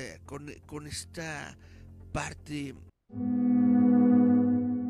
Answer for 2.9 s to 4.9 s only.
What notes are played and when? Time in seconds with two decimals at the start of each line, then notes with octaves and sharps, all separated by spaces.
3.14 G#2 B3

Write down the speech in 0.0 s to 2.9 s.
con, con esta parte